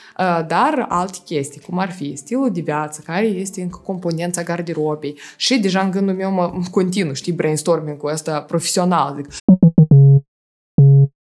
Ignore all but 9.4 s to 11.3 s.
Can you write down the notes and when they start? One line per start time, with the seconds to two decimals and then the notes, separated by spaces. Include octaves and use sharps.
9.49 F#3
9.63 E3
9.78 D#3
9.91 C#3
10.78 C#3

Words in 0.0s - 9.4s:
ă, dar alte chestii, cum ar fi stilul de viață, care este încă componența garderobei și deja în gândul meu mă continuu, știi, brainstorming-ul ăsta profesional. Zic,